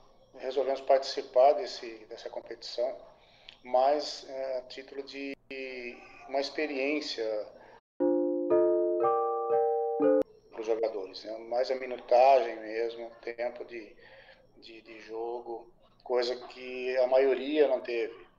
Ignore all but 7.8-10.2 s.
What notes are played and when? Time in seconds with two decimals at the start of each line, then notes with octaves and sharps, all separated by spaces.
8.00 D4 F4 C5
8.50 F4 A4 D#5
9.00 A#4 D5 G5 D6
9.50 A#4 D5 G5
10.00 D4 A4 C5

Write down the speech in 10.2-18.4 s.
para os jogadores, né? mais a minutagem mesmo, tempo de, de, de, jogo, coisa que a maioria não teve.